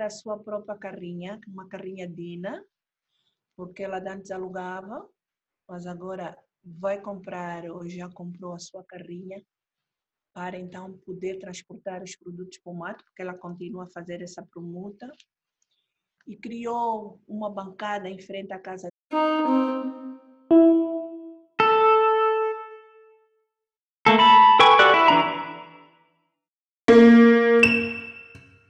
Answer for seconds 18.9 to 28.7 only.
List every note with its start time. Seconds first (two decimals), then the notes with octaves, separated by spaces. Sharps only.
19.12 D#4
19.47 C4
20.51 E4
21.60 A4
24.06 A3 A#3 A4
24.19 A5 B5
24.59 A4 B4 G5 G#5 C#6
24.79 F#4 G4 A4 D5 F#6
24.94 E4
25.08 E3 D4 A#5
26.88 A#3
27.63 E7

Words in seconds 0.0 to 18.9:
a sua própria carrinha, uma carrinha Dina, porque ela antes alugava, mas agora vai comprar ou já comprou a sua carrinha para então poder transportar os produtos para o mato, porque ela continua a fazer essa promuta. E criou uma bancada em frente à casa